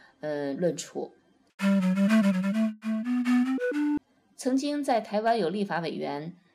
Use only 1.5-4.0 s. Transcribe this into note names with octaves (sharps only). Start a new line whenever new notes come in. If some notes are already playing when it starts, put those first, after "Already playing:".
G3
F#3
G3
A3
G3
F#3
G3
A3
A3
B3
B3
C4
B4
D4